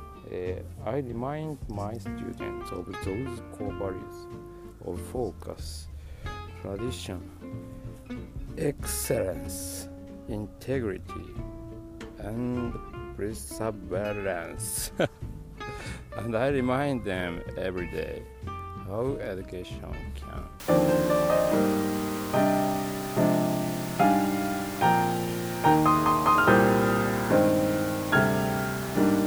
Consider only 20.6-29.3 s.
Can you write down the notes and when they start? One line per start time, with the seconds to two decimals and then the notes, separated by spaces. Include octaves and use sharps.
20.68 D#2 D3 F3 C4 D5
20.89 C5
21.10 D5
21.30 C5 D#5
21.51 G#2 G3 A#3
22.33 C3 G3 D4 D#5 G5
23.16 C3 F3 G#3 D4
23.99 G#2 G3 D4 F5 G#5
24.81 A#2 F3 C4 G5 A#5
25.64 D#2 D#3 A#3 G5 A#5
25.86 C6 D#6
26.06 C6 D#6
26.26 C6 D#6
26.38 F6
26.47 C2 A#2 G3 C4 D#6 G6
27.30 G2 D#3 G#3 C4
28.12 D2 C3 G3 F6 G#6
28.95 G#2 G3 A#3 D4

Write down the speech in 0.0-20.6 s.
え、I remind my students of those core values of focus, tradition, excellence, integrity, and perseverance. And I remind them every day how education can